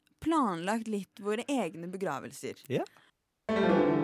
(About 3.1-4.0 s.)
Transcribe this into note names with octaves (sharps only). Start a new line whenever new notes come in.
A3
G3
F3
E3
D3